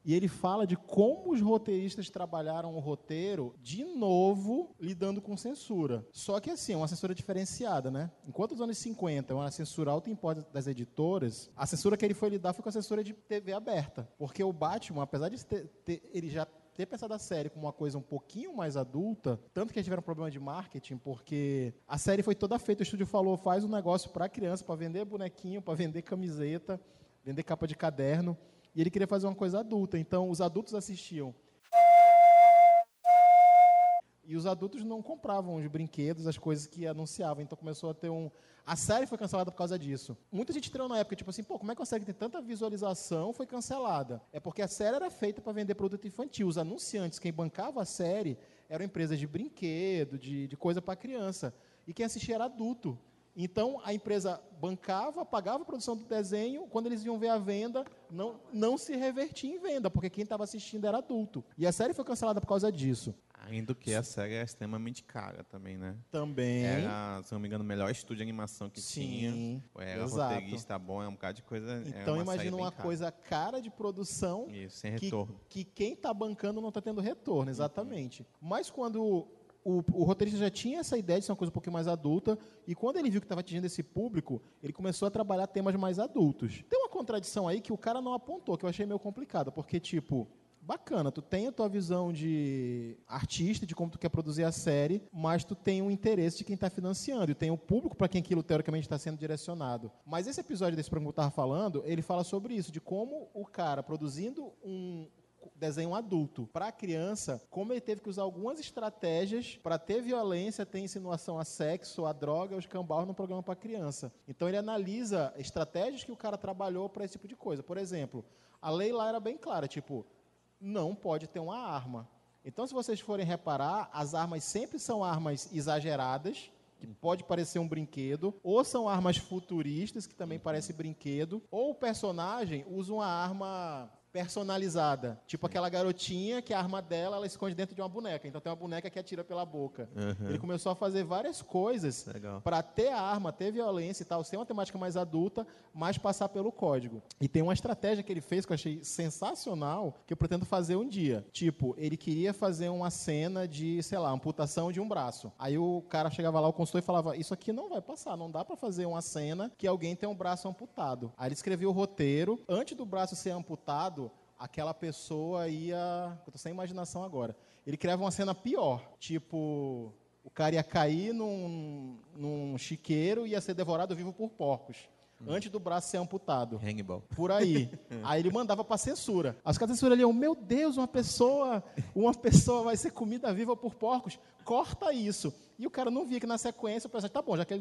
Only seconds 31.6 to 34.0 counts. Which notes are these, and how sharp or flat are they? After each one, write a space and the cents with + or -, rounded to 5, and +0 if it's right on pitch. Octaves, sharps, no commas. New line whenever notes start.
F5 -10
F5 +25